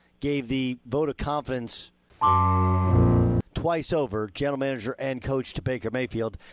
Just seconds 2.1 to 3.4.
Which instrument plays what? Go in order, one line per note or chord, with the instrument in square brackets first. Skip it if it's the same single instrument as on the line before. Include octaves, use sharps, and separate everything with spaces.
[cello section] F#2 [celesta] A5 C6 D6
[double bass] A#1 F2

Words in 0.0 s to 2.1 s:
gave the vote of confidence